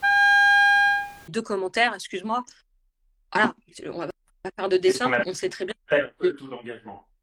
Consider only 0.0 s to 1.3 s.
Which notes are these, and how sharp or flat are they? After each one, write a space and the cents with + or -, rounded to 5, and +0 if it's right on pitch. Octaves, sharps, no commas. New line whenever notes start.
G#5 -45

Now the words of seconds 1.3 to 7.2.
deux commentaires, excuse-moi, voilà, on va pas faire de dessin, on sait très bien. Le taux d'engagement.